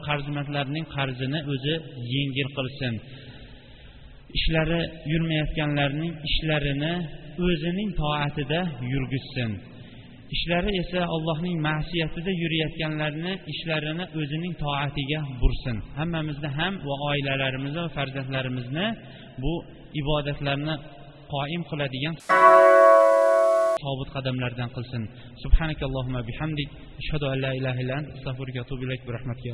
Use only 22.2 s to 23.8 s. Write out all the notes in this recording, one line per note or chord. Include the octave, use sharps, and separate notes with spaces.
E4 F#4 C#5 E5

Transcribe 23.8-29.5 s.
sobit qadamlardan qilsin subhanakallohumma bihamdik ashhadu an la ilaha illa ant astag'firuka atubu ilayk bi rahmatika